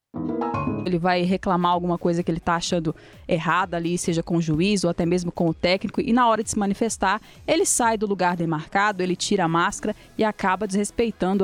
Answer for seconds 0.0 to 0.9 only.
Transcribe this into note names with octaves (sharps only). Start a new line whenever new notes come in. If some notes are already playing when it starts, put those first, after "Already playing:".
E2 G#2
A#3 B3 E4
G#5 A#5 E6
D2 C#5 C6 C#6 D#7
A2 D3 G#3